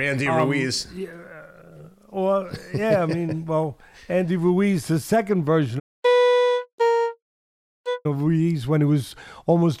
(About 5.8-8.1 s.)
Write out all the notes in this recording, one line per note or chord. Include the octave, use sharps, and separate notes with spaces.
B4
A#4
B4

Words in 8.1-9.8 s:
of Ruiz, when he was almost